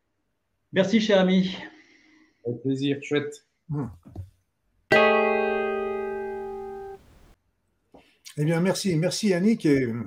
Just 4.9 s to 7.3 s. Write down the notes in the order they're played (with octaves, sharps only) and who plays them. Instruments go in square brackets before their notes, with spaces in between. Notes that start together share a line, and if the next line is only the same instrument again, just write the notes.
[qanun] A3 C#5 [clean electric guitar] G4 G#4 [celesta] D#5 B6